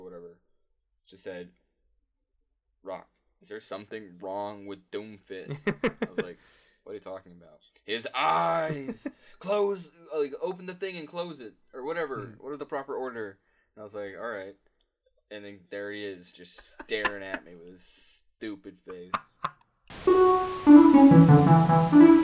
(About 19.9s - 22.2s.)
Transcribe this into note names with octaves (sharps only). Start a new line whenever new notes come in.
F#4
D4
E4
C#4
E3
D3
E3
E3
D4
E4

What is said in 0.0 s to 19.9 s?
whatever, just said, "Rock, is there something wrong with Doomfist?" I was like, "What are you talking about?" His eyes close, like open the thing and close it or whatever. Hmm. What is the proper order? And I was like, "All right," and then there he is, just staring at me with his stupid face.